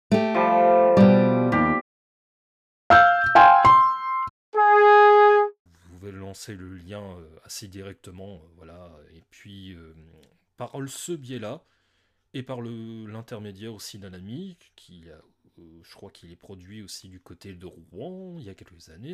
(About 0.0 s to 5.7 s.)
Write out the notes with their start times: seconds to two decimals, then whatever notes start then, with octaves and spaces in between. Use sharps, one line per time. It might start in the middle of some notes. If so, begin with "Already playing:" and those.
0.12 A3 G4
0.34 F3 G3
0.97 B2 G3 D5
1.52 D#2 G4
2.90 F5 E6 G6
3.35 F5 G5 G#5 C6
3.65 C6
4.56 G#4